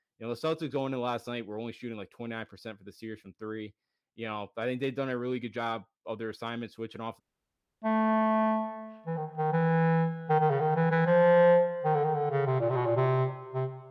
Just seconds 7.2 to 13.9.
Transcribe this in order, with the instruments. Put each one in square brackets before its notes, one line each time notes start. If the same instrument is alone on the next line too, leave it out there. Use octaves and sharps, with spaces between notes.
[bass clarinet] A3
E3
D#3
D#3
E3
D#3
D#3
C#3
D#3
E3
E3
F3
D#3
D3
D#3
D3
C#3
C3
A#2
C3
B2
A#2
C3
C3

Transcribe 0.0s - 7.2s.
You know, the Celtics going in last night were only shooting like 29% for the series from three. You know, I think they've done a really good job of their assignment switching off